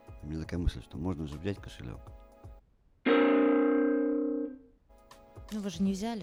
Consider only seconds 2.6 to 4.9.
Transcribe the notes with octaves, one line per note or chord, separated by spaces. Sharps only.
C4 D4 A#4 C5 C#5